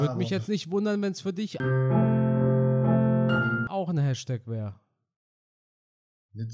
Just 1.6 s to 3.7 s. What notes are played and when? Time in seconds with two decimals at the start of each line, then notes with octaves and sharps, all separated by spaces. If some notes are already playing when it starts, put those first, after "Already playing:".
Already playing: C3 G6
1.90 F3 A3 C4
2.37 C3
2.83 F3 A3 C4
3.29 A#2 F6